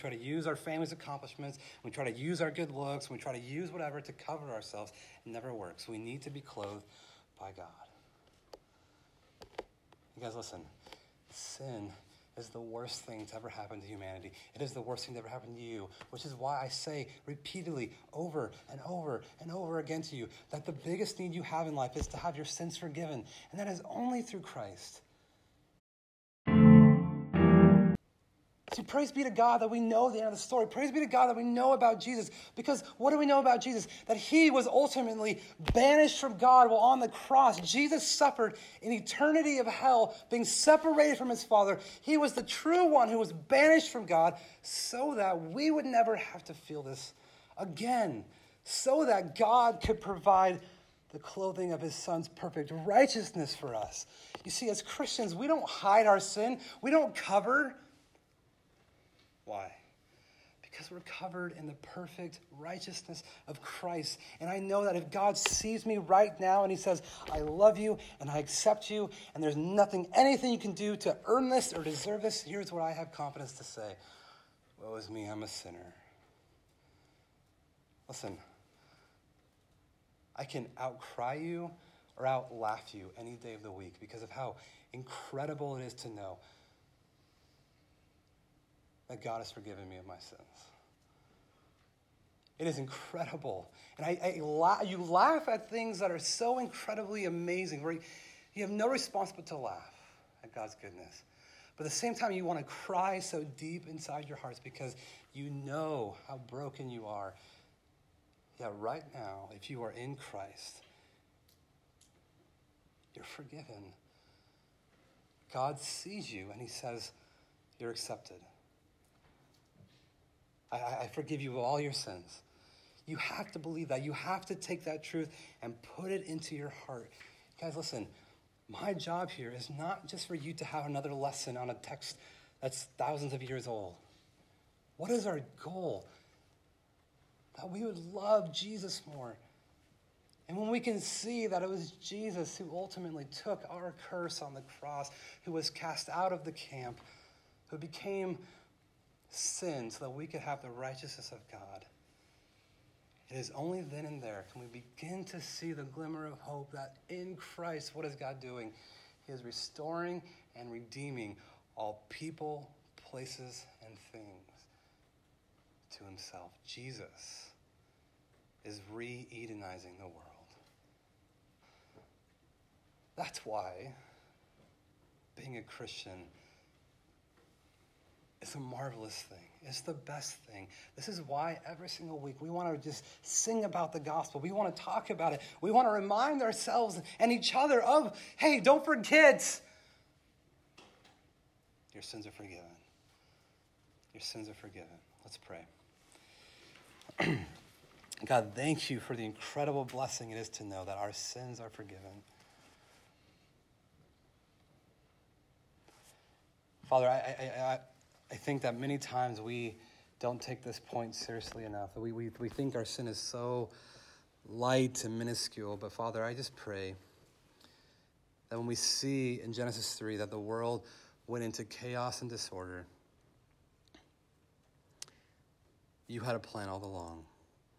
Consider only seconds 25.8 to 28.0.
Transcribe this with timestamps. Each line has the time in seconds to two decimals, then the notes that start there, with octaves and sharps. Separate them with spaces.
26.47 F2 D3 A3 C4
27.34 F2 E3 G3 A#3